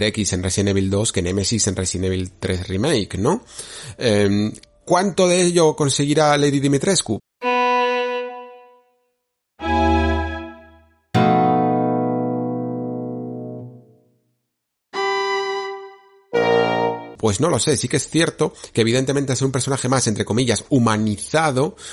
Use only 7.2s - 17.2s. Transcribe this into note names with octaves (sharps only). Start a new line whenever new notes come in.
B3
D#2 E4 G#5
B2 F3 A3 D#4 B4
G4 B5
A#1 A#4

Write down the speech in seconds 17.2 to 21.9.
Pues no lo sé, sí que es cierto que evidentemente es un personaje más, entre comillas, humanizado,